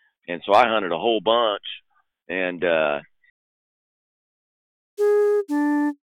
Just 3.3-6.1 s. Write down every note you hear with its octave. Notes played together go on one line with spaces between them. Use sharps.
G#4
D4